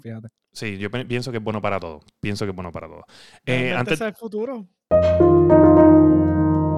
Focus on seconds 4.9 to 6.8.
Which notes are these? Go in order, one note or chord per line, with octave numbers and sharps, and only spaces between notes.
F2 D#5
D#3 F4
F2 D#4
F4
D#3 D#4
F2
D#3